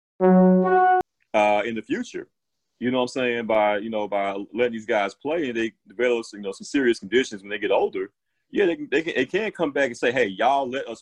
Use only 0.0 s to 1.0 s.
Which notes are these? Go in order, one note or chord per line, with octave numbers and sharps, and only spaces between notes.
F#3
F#4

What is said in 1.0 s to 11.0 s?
uh, in the future. You know what I'm saying? By you know by letting these guys play and they develop you know some serious conditions when they get older. Yeah, they can, they can, they can come back and say, hey, y'all let us